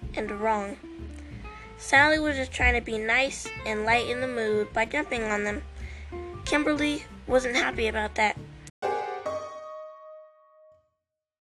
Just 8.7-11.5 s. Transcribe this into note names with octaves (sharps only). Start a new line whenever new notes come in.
G4 G#4 A#4 C5 D5 F#5
D#5 C#6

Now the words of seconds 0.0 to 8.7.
and wrong. Sally was just trying to be nice and lighten the mood by jumping on them. Kimberly wasn't happy about that.